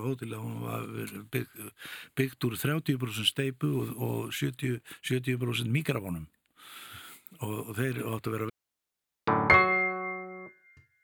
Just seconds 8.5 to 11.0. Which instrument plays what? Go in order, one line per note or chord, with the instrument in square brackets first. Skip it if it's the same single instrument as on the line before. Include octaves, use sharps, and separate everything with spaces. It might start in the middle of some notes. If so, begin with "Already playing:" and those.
[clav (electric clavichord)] F#2 A2 D3
[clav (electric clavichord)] F#3 F#4 [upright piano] C7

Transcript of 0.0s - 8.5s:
hótel að hún var byggt, byggt úr 30% steipu og, og 70%, 70 mikrofónum og, og þeir áttu að vera